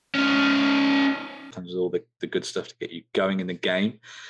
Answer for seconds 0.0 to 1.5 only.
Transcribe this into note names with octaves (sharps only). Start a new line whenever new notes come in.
C#4 D#4